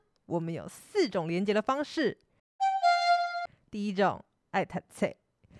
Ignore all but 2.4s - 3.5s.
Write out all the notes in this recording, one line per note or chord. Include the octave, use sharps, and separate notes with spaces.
G5
F5